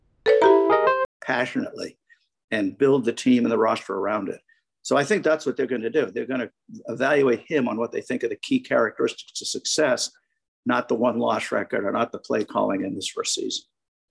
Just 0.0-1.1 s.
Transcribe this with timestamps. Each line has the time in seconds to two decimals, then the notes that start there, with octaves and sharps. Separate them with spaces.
0.26 A4 B4 C#5
0.42 E4 F#4 G4 A#5
0.70 G#4 A#4 D#5
0.87 C5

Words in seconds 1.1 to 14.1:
passionately and build the team and the roster around it. So I think that's what they're going to do. They're going to evaluate him on what they think are the key characteristics of success not the won loss record or not the play calling in this first season.